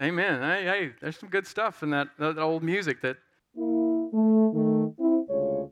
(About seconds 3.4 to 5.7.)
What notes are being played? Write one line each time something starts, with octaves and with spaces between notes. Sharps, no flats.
A#3 E4
A3
D#3 A3
C4 E4
D2 C#3 G#3 F4 C#5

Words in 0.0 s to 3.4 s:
Amen. Hey, hey, there's some good stuff in that, that old music that